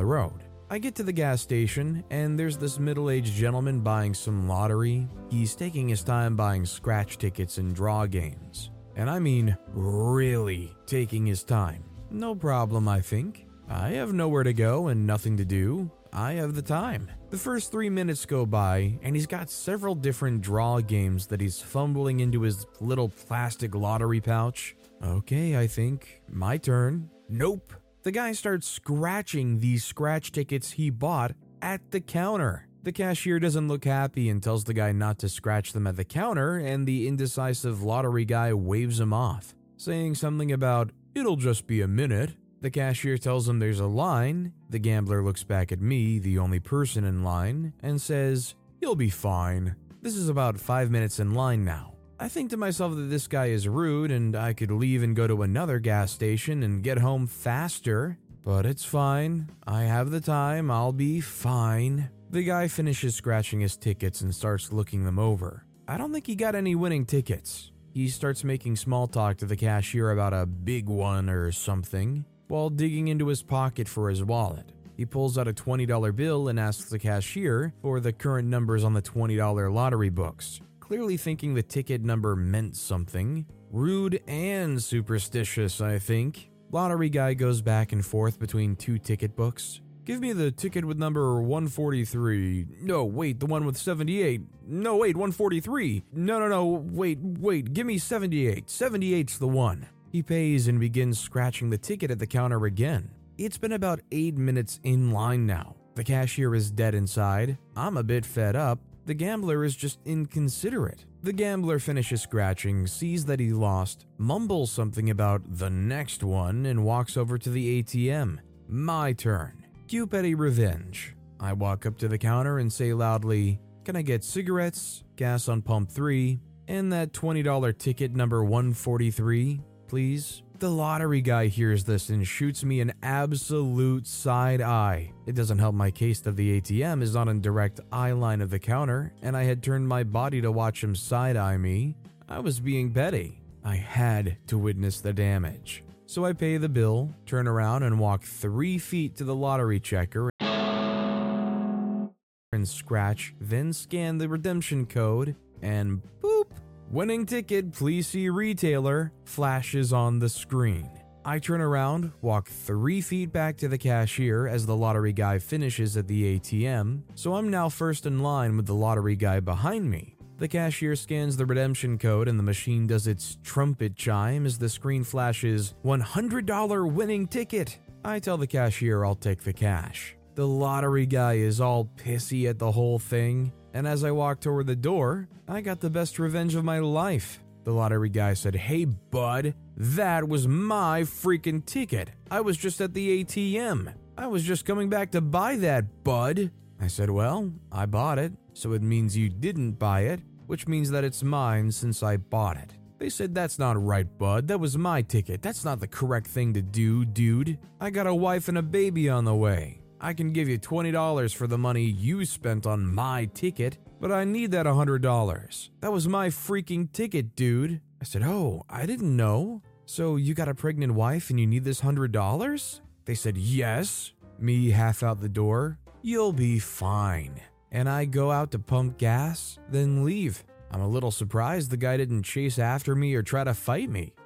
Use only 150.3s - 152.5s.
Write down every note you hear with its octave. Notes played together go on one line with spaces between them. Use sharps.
F#3 G#3 B3 A4 C#5 E5